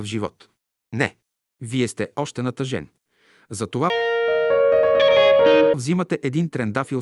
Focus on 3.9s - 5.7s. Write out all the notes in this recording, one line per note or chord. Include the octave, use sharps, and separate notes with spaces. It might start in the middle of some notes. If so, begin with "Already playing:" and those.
Already playing: A#4 F5
D#5
C#5
D#5
C#5
C#5 D#5
A#4 D#5
G#4 C#5
A#4
D#4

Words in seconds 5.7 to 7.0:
взимате един трендафил